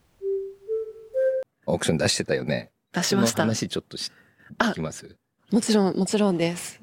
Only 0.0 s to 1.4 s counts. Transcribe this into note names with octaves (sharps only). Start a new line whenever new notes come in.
G4
A4
C5